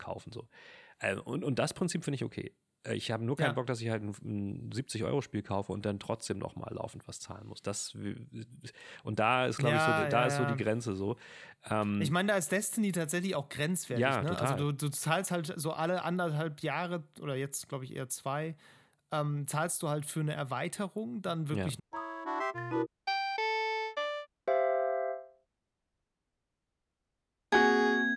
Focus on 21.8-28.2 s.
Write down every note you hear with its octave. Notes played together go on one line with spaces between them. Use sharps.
E4 C#5 A#5 D#6
D4 E4 F#4
G4 E5 C6
B2 F4 A6
D4 E4 F#4 A#4 B4
G5
A4
D5
G4 C5 E5 F5
A#3 C4 F#4 G#4 F#5 G#5 G#6